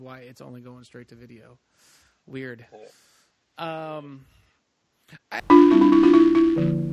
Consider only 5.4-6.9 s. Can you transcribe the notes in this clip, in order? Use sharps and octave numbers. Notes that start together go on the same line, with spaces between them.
D4 F4
G3 C4 E4
D4
E4
D4 F4
E4
E4
D3 F3 A#3